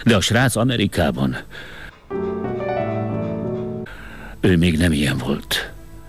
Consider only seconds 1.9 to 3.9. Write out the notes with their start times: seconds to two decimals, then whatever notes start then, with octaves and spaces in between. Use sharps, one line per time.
2.10 F#2 F#3 A3 G4
2.44 B2 G3 F#4
2.60 D5
2.69 F#5
2.77 A2 G3 E5
3.10 F#2 E3 A3 D5
3.43 B2 F#3 A3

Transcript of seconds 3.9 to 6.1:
ő még nem ilyen volt.